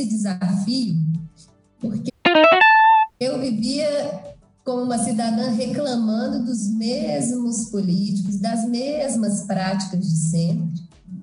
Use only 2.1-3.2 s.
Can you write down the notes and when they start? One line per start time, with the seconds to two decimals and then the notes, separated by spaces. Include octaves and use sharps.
2.26 F4
2.35 D#4
2.44 E5
2.52 F#4
2.61 A5